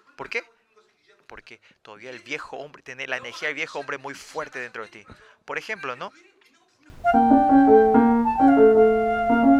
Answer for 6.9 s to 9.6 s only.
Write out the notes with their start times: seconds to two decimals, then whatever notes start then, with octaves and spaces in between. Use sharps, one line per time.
7.05 F5
7.13 A#3 G5
7.31 D4
7.49 C#4
7.67 A3
7.94 A#3
8.25 A5
8.37 C#4 G5
8.48 F5
8.57 A3
8.75 A3 F5
9.29 A#3
9.43 C#4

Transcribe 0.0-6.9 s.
¿Por qué? Porque todavía el viejo hombre, tiene la energía del viejo hombre muy fuerte dentro de ti. Por ejemplo, ¿no?